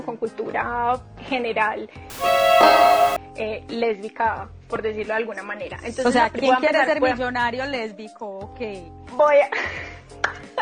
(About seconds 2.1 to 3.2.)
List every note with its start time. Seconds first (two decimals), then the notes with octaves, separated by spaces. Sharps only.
2.21 C#5 E5 F5
2.61 D#4 G#4